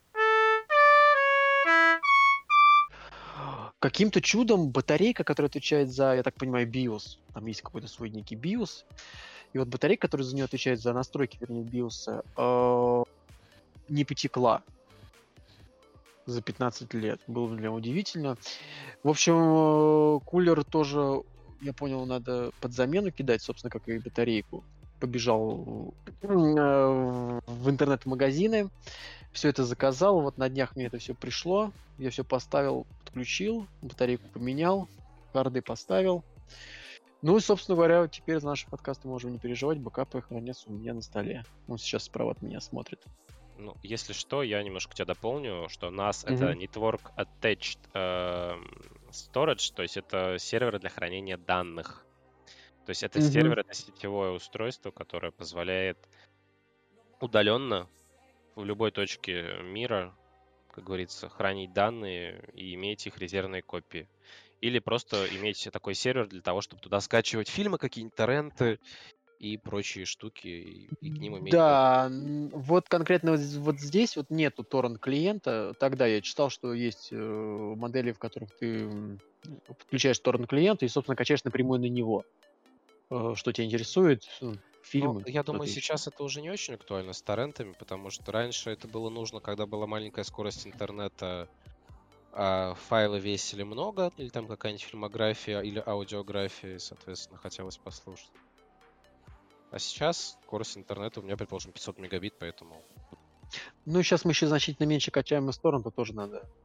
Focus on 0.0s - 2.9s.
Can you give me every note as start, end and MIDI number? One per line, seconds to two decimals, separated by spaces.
0.17 0.56 69
0.71 1.10 74
1.14 1.64 73
1.65 1.92 64
2.04 2.34 85
2.50 2.79 86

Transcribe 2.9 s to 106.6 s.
Каким-то чудом батарейка, которая отвечает за, я так понимаю, BIOS, там есть какой-то свой некий BIOS, и вот батарейка, которая за нее отвечает за настройки, вернее, BIOS, не потекла за 15 лет. Было для меня удивительно. В общем, э, кулер тоже, я понял, надо под замену кидать, собственно, как и батарейку. Побежал э, в интернет-магазины, все это заказал, вот на днях мне это все пришло, я все поставил, подключил, батарейку поменял, карды поставил. Ну и, собственно говоря, теперь за наши подкасты можем не переживать, бэкапы хранятся у меня на столе. Он сейчас справа от меня смотрит. Ну, если что, я немножко тебя дополню, что NAS это Мгм. Network Attached эм, Storage, то есть это серверы для хранения данных. То есть это Мгм. сервер, это сетевое устройство, которое позволяет удаленно в любой точке мира, как говорится, хранить данные и иметь их резервные копии. Или просто иметь такой сервер для того, чтобы туда скачивать фильмы, какие-нибудь торренты и прочие штуки, и, и к ним иметь... Да, вот конкретно вот, вот здесь вот нету торрент клиента. Тогда я читал, что есть э, модели, в которых ты подключаешь торрент клиент и, собственно, качаешь напрямую на него. Э, что тебя интересует? Ну, фильмы. Ну, я думаю, сейчас это уже не очень актуально с торрентами, потому что раньше это было нужно, когда была маленькая скорость интернета, а файлы весили много, или там какая-нибудь фильмография или аудиография, и, соответственно, хотелось послушать. А сейчас скорость интернета у меня, предположим, 500 мегабит, поэтому... Ну, сейчас мы еще значительно меньше качаем из торрента, тоже надо